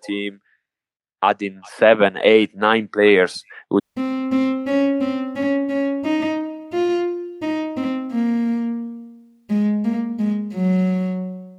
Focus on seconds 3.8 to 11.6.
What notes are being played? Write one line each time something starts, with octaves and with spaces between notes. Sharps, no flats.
C4
C4
C#4
C4
C#4
C#4
D#4
F4
D#4
C4
A#3
G#3
A#3
G#3
F#3